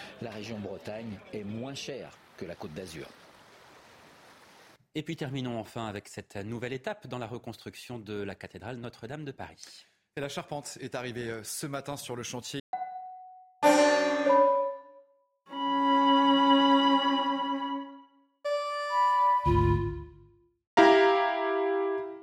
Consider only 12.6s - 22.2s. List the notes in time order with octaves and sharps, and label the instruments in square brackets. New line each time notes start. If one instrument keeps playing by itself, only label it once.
[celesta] F#5
[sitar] F#2 C4 D4 [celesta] D5 A5
[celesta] C#5 B5
[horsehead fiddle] C#4 B5
[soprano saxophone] D5
[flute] B5
[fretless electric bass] G#1 D2 [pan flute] F4
[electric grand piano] E4 G4 F5 A#5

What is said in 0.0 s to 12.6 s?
La région Bretagne est moins chère que la Côte d'Azur. Et puis terminons enfin avec cette nouvelle étape dans la reconstruction de la cathédrale Notre-Dame de Paris. Et la charpente est arrivée ce matin sur le chantier.